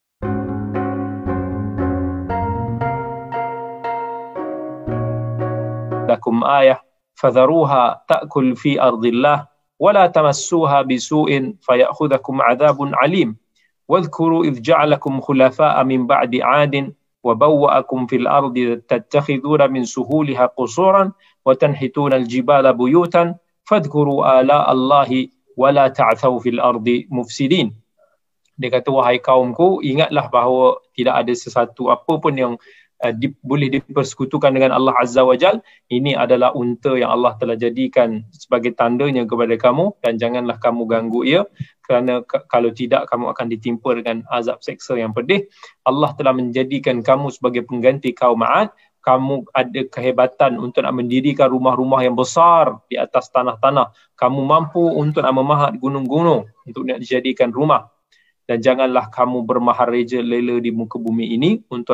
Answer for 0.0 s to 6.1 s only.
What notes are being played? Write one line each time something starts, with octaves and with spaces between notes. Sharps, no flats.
G#2 C#4 F#4 C5
G#2
C#4 F#4 C5
F#2 C#4 F#4 C5
G#2
F2 C#4 F#4 C5
F#2 A#4 F5 A#5
G#2
A#2
A#2
C3 A#4 F5 A#5
A#4 F5 A#5
A#4 F5 A#5
D#4 F#4 C#5
A#2 D#4 F#4 C#5
D#4 F#4 C#5
D#4 F#4 C#5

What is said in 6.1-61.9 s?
lakum ayah fadharuha ta'kul fi ardillah ولا تمسوها بسوء فيأخذكم عذاب عليم واذكروا إذ جعلكم خلفاء من بعد عاد وبوأكم في الأرض تتخذون من سهولها قصورا وتنحتون الجبال بيوتا فاذكروا آلاء الله ولا تعثوا في الأرض مفسدين dia kata wahai kaumku ingatlah bahawa tidak ada sesuatu apa pun yang uh, di, boleh dipersekutukan dengan Allah Azza wa Jal ini adalah unta yang Allah telah jadikan sebagai tandanya kepada kamu dan janganlah kamu ganggu ia. Kerana k- kalau tidak kamu akan ditimpa dengan azab seksa yang pedih. Allah telah menjadikan kamu sebagai pengganti kaum Ma'ad kamu ada kehebatan untuk nak mendirikan rumah-rumah yang besar di atas tanah-tanah. Kamu mampu untuk nak memahat gunung-gunung untuk nak dijadikan rumah dan janganlah kamu bermahareja lela di muka bumi ini untuk